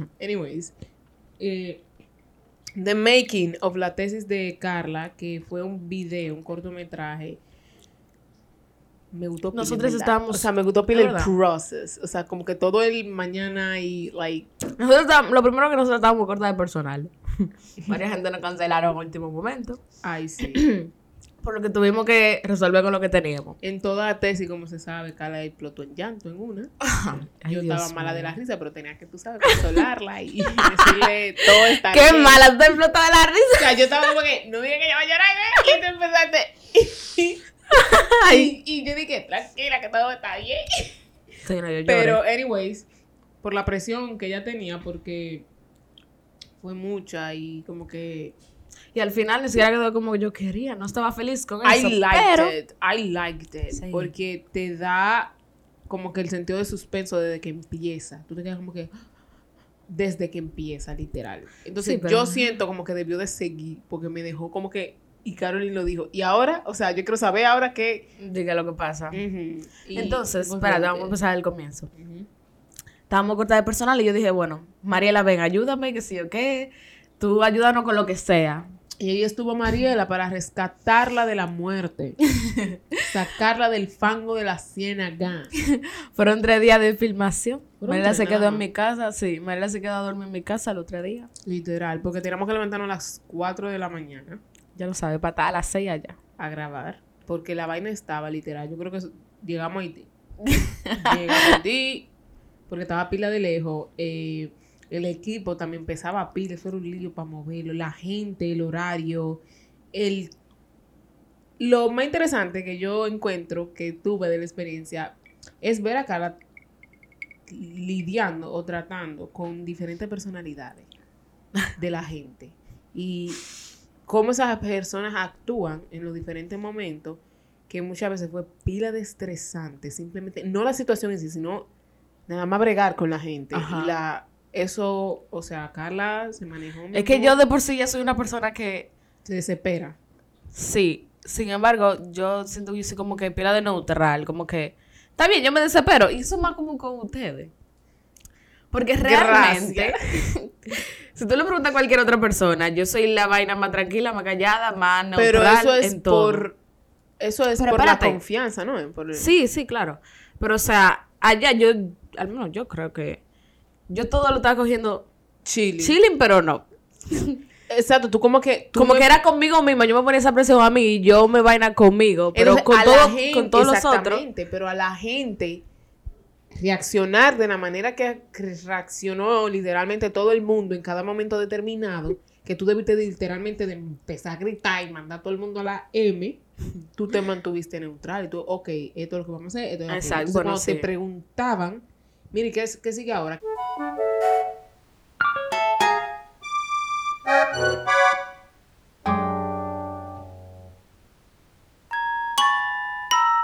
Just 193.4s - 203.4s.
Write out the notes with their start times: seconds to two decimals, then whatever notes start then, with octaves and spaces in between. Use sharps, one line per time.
193.43 A4
193.56 F#5 B5
193.77 D4 F#5
193.96 A4 C#5 E5
194.22 F#5
195.21 D6 F6
195.36 C#5
195.52 A4 E5
195.80 G#4 F5 G#5 A#5
196.43 D6
197.27 C#4 D#5 G5
197.53 F2 B2 F#6
197.87 C#5 F#5 B5 D6
199.06 F#2 G3 G#3 D4 G#4 G5 D6
201.91 A#5 G#6
202.38 G#5 B5 C#6 A6 F#7
203.11 A#5 B5 E6 A#6